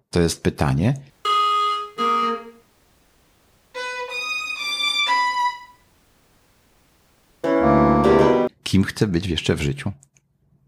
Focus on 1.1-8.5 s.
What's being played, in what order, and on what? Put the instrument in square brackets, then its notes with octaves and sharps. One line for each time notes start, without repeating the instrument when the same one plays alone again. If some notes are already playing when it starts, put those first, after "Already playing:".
[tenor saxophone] G#4
[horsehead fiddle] A#3 [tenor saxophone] G#4
[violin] B4
D#6
D6
B5
[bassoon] E3 [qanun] C#4
[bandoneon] D2 A#3
[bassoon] E2 [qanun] C3 G3 A#4
[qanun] B2 D#3 B4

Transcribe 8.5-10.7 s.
kim chcę być jeszcze w życiu?